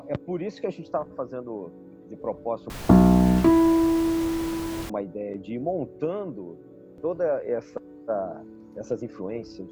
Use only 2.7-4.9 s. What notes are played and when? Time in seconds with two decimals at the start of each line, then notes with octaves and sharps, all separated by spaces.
2.89 B1
3.44 E4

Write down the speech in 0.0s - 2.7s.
é por isso que a gente está fazendo de propósito